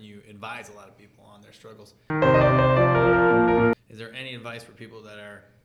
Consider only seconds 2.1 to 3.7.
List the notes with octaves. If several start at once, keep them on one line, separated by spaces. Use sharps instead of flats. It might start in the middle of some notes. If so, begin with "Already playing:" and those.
Already playing: D#3
C3 C5
D#5
D5
C3
C5
F3 D5
A#4
F3
A#4
A#2
A#4
A#2